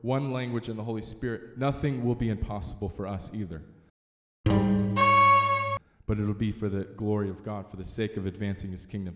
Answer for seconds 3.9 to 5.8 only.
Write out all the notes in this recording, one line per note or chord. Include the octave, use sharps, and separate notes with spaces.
G#2 G3
C#5